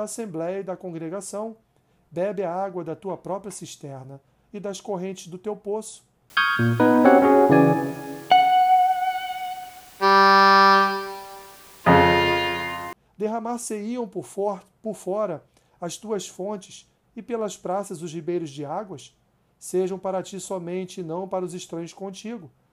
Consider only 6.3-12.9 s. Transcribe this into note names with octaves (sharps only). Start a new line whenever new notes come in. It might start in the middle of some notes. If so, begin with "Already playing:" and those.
C#6 D#6 F6 G6 G#6
A#2
B3 D#4 B4
C4 C#4 F#4 G4 C#5 F#5
C#4 F#4 G#4
C#3 E3 D5 G#5
F#5
G3
F2 C#3 F4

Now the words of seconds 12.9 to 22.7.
Derramar-se-iam por, for, por fora as tuas fontes e pelas praças os ribeiros de águas? Sejam para ti somente e não para os estranhos contigo